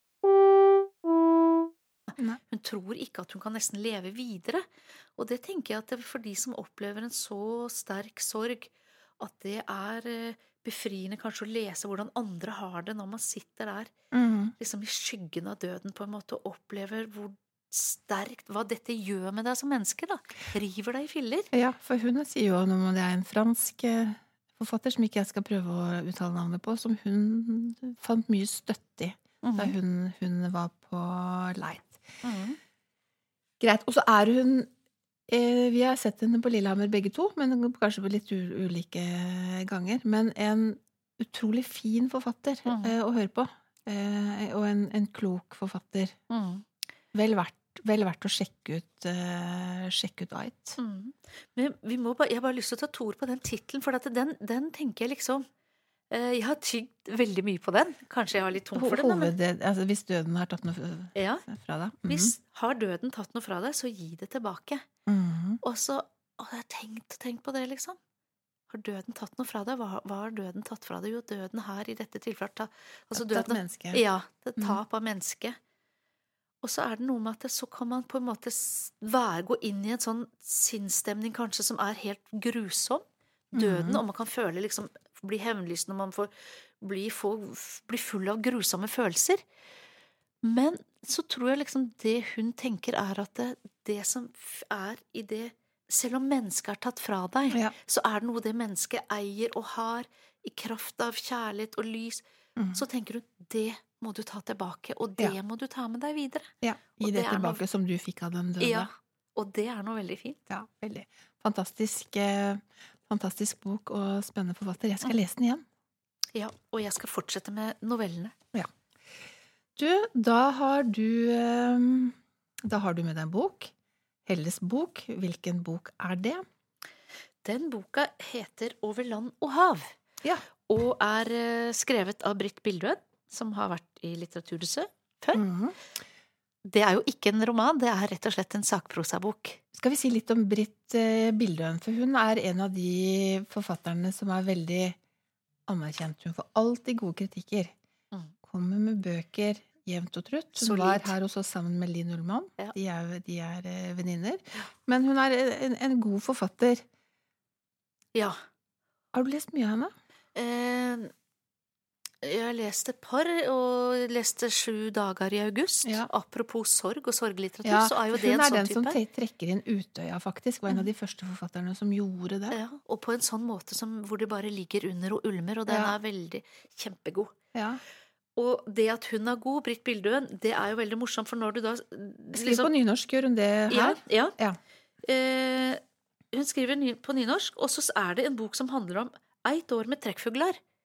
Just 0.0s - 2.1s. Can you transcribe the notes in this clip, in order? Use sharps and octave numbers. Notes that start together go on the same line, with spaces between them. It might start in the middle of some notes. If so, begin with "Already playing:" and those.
G4
E4